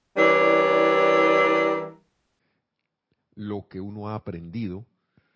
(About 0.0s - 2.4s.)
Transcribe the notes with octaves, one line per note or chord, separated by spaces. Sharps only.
E3 G3 C#4 D4 E4 A#4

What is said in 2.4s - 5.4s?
lo que uno ha aprendido